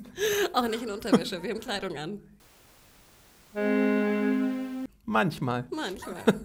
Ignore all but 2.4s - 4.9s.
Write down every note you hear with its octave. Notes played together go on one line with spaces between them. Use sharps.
G#3 C4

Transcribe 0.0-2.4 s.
Auch nicht in Unterwäsche, wir haben Kleidung an.